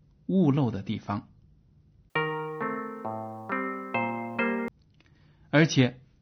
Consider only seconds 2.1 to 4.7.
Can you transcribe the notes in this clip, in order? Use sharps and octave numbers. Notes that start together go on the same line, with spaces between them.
D#3 A#4
A3 C4
A2
G3 C4
A#2 C5
G3 A#3 C5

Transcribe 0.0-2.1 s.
误漏的地方。